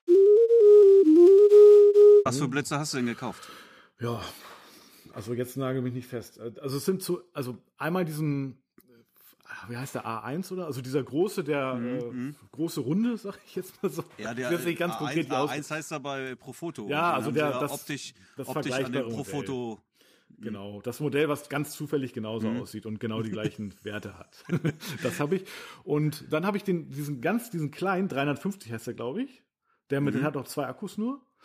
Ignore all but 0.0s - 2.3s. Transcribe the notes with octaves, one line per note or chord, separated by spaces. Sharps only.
F4
G4
G#4
A#4
A#4
G#4
G4
D#4
F4
G4
G#4
G#4
G#4